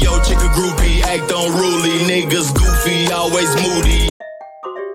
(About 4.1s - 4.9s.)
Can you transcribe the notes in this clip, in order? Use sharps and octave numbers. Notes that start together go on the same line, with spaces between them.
D#5 E5
G5
F#4 C5 C6 D6 D#6
G4 C#5 D5 E5